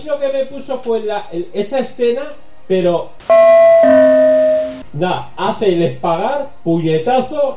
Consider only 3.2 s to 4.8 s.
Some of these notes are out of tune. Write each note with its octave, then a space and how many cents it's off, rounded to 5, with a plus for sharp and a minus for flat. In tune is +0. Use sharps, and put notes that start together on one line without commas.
E5 +15 C#6 -45
C4 +0 D#5 +0